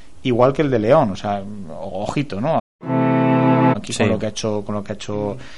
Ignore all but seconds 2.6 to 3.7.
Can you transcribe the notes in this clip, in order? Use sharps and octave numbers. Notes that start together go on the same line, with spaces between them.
C3 E3 A3